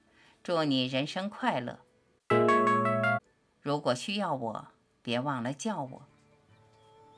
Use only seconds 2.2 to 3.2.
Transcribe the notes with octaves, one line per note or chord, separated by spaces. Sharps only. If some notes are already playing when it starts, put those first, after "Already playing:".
A#2 G#3 E5
C#5
C#5
E5
F5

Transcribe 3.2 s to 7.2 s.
如果需要我，别忘了叫我。”